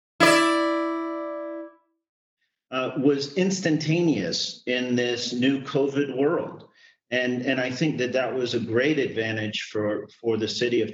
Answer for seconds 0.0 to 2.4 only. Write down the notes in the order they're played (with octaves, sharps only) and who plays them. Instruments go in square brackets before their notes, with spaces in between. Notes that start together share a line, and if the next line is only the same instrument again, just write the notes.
[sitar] E4 D5